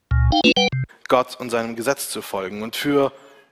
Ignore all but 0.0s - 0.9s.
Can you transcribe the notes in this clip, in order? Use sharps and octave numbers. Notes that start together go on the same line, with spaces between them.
C#2 A#2
D#4 F5 G5
A3 A#3 C#4 D4 F4 B4
G3 B4 F#5 G5
C3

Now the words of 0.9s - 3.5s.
Gott und seinem Gesetz zu folgen. Und für